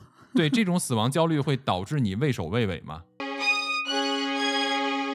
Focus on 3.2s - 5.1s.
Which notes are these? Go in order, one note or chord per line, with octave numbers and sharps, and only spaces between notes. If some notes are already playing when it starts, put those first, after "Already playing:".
Already playing: C#4 G#4
D#6
C#4 G#4 F#6
G#6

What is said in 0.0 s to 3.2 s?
对，这种死亡焦虑会导致你畏首畏尾嘛，